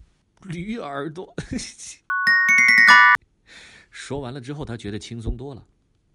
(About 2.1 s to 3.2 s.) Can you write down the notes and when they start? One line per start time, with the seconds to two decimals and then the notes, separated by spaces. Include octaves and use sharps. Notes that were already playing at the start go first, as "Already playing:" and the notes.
Already playing: C#6 F#6
2.27 A#6
2.49 C#7
2.58 C7
2.68 B6
2.78 A#6
2.88 B5 D6 F#6 A6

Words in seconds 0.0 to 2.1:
驴耳朵。